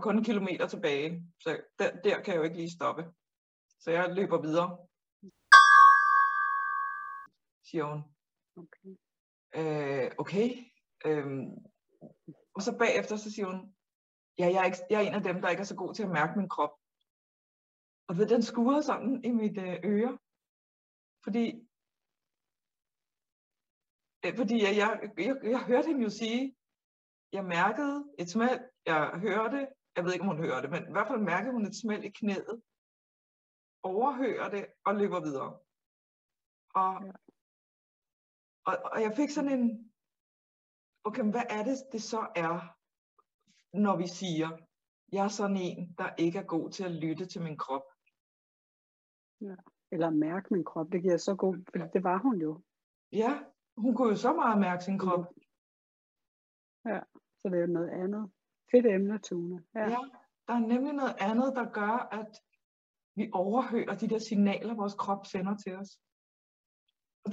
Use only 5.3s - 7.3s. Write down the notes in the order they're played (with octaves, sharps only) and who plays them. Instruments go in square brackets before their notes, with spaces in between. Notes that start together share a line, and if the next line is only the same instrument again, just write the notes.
[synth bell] C#6 D6 G6 G#6